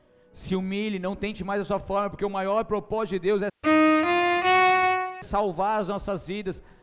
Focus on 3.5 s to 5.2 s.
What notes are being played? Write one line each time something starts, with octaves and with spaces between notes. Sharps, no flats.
D#4
F4
F#4